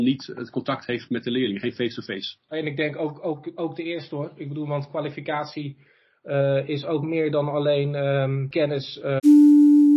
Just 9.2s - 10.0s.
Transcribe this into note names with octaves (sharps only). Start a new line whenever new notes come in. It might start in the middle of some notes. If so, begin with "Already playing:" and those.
D4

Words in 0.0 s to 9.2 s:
niet het contact heeft met de leerling, geen face-to-face. En ik denk ook, ook, ook de eerste hoor. Ik bedoel, want kwalificatie is ook meer dan alleen um, kennis